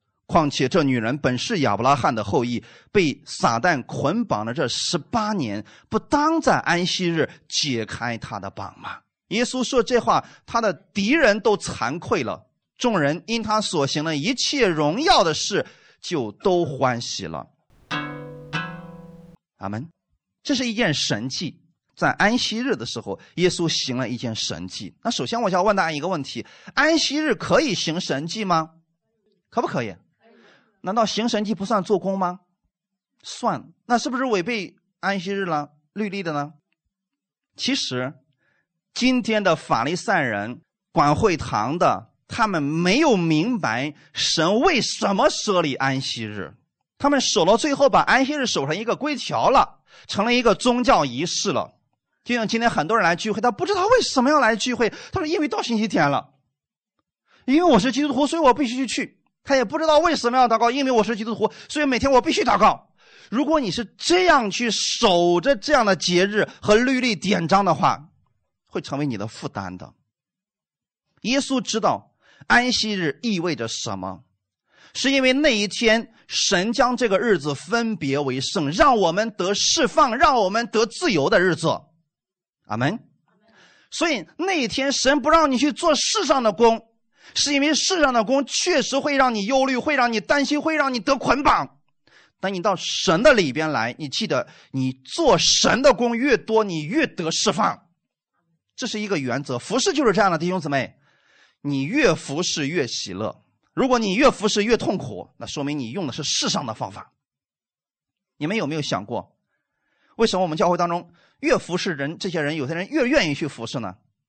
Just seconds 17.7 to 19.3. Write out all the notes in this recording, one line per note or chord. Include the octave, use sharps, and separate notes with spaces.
D3 B3 E4 C5 C#5
E3 F#3 E4 B4 C5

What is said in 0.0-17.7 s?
况且这女人本是亚伯拉罕的后裔，被撒旦捆绑了这十八年，不当在安息日解开她的绑吗？”耶稣说这话，他的敌人都惭愧了。众人因他所行的一切荣耀的事，就都欢喜了。